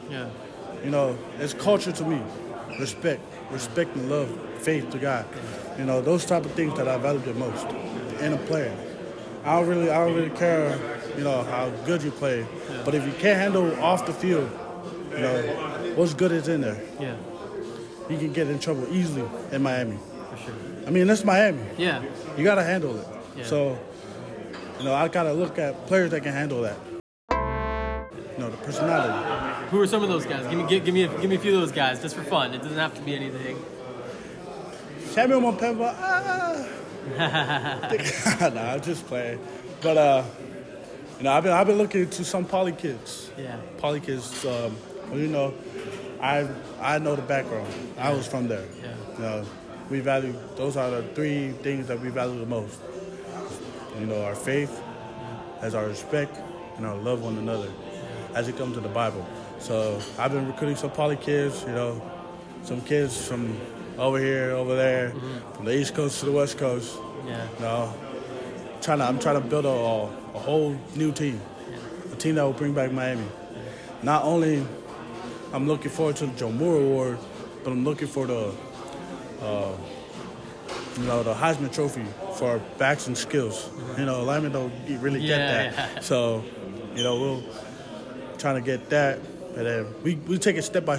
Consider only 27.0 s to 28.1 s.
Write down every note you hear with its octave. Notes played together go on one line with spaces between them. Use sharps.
C2 A3 E4 C5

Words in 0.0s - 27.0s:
Yeah. You know, it's culture to me. Respect, respect and love, faith to God. You know, those type of things that I value the most in a player. I don't really, I don't really care. You know how good you play, Yeah. but if you can't handle off the field, you know what's good is in there. Yeah. You can get in trouble easily in Miami. For sure. I mean, that's Miami. Yeah. You gotta handle it. Yeah. So, you know, I gotta look at players that can handle that.